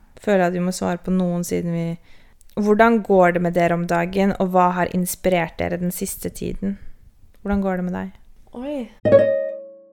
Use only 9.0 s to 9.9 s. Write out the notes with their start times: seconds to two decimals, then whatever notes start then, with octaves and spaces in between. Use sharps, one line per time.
9.05 D#5
9.12 C#5
9.19 D#5